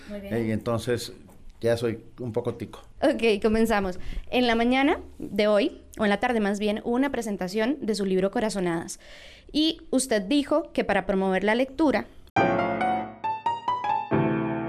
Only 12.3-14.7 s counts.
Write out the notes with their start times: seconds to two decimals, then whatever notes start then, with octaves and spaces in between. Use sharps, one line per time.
12.36 B1 A2 F3 A3 C#4 G5
12.59 F5
12.81 F#5
13.24 A5
13.46 A#5
13.68 B5
13.84 G#5
13.89 A5
14.11 D2 C3 E3 A3